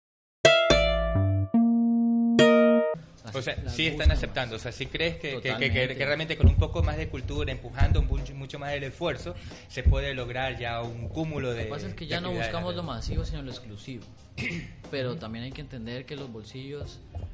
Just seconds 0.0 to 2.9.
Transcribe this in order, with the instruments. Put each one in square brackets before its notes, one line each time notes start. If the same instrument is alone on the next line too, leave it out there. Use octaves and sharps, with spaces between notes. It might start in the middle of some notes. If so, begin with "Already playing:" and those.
[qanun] E5 F5
[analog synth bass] A1 [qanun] D5
[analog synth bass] G2
A#3
[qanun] A#4 D#5